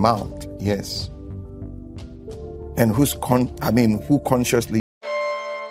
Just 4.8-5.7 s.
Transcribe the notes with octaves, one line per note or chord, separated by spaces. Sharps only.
A3 D5 C6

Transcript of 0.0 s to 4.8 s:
Mount. Yes. And who's con- I mean, who consciously